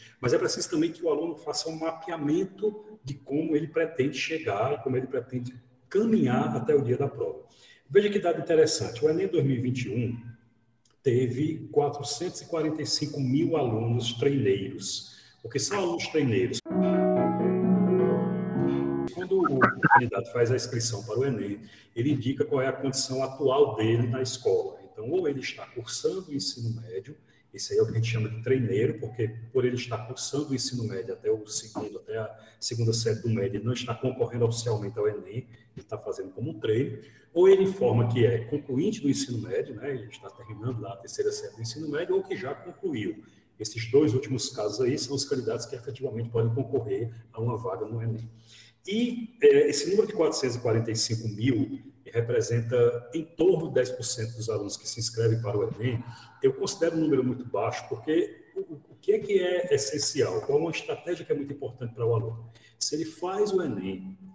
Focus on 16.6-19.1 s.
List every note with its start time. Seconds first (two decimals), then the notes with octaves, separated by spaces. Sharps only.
16.65 E4
16.70 B1 D#4 F#4
16.83 E4
16.93 D#4 F#4
17.16 B2 E4 G#4
17.39 F#3 A3
17.63 B1 A3
17.75 G#3
17.87 F#3
17.99 E3 G#3
18.09 A3
18.55 C#2